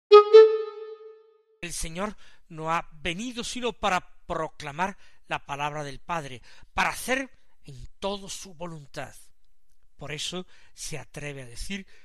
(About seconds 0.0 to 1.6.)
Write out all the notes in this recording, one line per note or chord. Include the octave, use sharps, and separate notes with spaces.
G#4
A4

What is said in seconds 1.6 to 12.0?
el Señor no ha venido sino para proclamar la palabra del Padre, para hacer en todo su voluntad. Por eso se atreve a decir